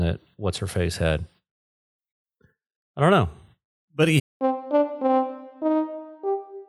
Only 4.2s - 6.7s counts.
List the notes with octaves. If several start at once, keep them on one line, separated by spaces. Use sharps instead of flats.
C4
D4
C4
D#4
G4